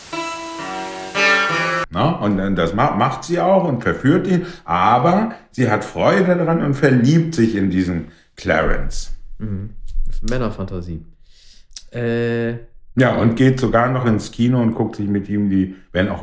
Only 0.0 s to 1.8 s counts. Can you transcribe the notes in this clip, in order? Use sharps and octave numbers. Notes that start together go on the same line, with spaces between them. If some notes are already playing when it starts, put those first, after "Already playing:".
E4
F#2
G3 C#4 A4
F2 E3